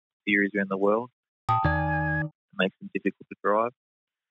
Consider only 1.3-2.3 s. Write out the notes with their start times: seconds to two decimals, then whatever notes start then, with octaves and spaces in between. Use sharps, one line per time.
1.49 A#2 G5 A5 D#6
1.65 E2 D#3 D5 G#5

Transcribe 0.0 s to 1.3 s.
series around the world